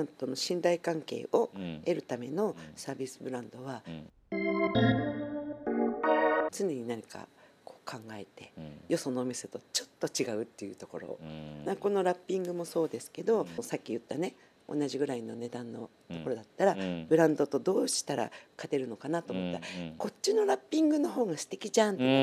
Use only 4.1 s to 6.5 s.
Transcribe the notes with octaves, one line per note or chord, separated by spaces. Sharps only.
G3 E4 C6
A#2 A3 C4 F5 G#6 A#6
D4
A#3 D4 F#4 G#4
D#4 A#4 C#5 D#5 F#5 A#5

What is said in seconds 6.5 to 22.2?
常に何かこう考えて、うん。よそのお店とちょっと違うっていうところ。を、このラッピングもそうですけど、うん。さっき言ったね同じぐらいの値段のところだったら、うん。ブランドとどうしたら勝てるのかなと思った。ら、こっちのラッピングの方が素敵じゃんってう